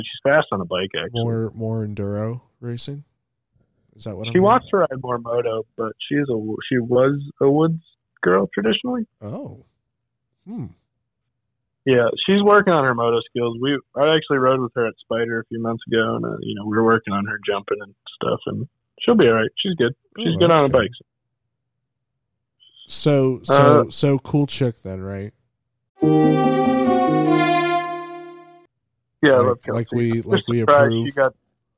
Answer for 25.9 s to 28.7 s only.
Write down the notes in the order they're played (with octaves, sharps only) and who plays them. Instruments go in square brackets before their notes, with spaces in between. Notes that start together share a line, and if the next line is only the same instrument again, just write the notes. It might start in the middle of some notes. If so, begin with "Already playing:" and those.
[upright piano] D#3 [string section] G4
[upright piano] C4
C4
C4
[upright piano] C4 [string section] F#4
[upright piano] D#3
[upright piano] D#4 [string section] F4